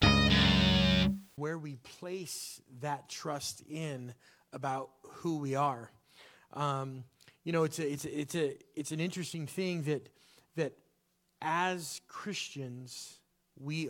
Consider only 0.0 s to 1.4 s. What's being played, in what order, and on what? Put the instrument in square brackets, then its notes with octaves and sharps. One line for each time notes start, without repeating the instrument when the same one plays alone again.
[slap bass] C#2 G2 [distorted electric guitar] D#5
[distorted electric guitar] F#2